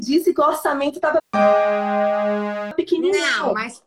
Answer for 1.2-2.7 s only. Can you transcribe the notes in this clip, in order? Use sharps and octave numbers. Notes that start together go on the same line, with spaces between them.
G#3 D#5 G5 D6